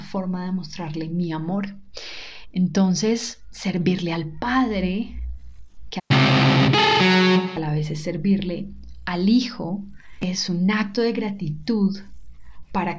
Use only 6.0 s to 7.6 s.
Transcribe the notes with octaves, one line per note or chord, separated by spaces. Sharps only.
C#2 C3
G#4 A4
F#3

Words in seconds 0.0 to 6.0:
forma de mostrarle mi amor. Entonces, servirle al Padre, que